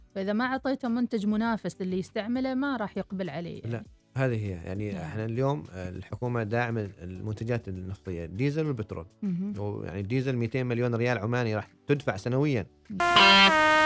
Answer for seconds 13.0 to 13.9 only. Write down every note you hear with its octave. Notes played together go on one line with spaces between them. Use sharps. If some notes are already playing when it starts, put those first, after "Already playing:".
Already playing: F4
G#3
G3
D#4